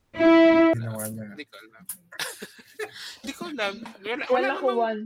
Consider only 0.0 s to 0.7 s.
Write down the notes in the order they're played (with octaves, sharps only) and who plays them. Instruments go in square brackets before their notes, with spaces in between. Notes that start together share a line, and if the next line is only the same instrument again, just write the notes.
[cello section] E4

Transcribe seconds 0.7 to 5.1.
ginawa niya. Hindi ko alam. Hindi ko alam. Wala, Wala ko one.